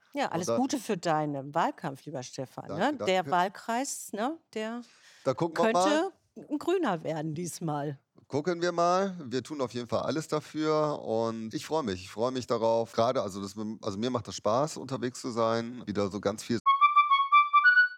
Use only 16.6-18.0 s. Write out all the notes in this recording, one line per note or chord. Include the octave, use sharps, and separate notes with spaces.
C#6
D6
D6
C#6
D6
D6
F#6
F#6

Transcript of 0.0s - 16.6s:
Ja, alles dann, Gute für deinen Wahlkampf, lieber Stefan. Danke, ne? Der danke. Wahlkreis, ne, der könnte ein grüner werden diesmal. Gucken wir mal. Wir tun auf jeden Fall alles dafür und ich freue mich. Ich freue mich darauf. Gerade, also, das, also mir macht das Spaß, unterwegs zu sein, wieder so ganz viele